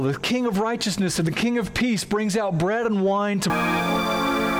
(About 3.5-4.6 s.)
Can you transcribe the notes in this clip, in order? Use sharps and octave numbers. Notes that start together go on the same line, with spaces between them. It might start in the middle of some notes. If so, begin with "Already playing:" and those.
Already playing: F3 A#3 D#4 G#5 D6
F3 A3 C#4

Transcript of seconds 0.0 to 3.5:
The king of righteousness and the king of peace brings out bread and wine to